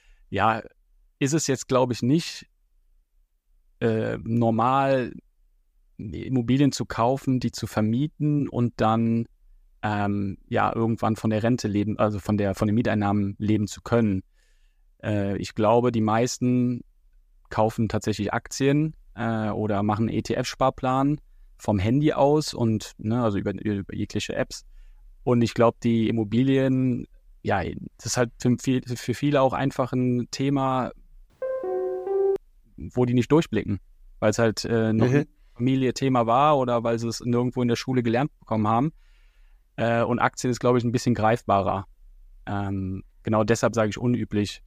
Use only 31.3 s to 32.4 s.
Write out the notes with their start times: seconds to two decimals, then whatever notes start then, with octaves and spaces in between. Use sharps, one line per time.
31.42 C5
31.63 F#4
32.07 G4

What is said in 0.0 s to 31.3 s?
ja, ist es jetzt, glaube ich, nicht äh, normal, Immobilien zu kaufen, die zu vermieten und dann ähm, ja irgendwann von der Rente leben, also von der von den Mieteinnahmen leben zu können. Äh, ich glaube, die meisten kaufen tatsächlich Aktien äh, oder machen ETF-Sparplan vom Handy aus und ne, also über, über jegliche Apps. Und ich glaube, die Immobilien, ja, das ist halt für, für viele auch einfach ein Thema,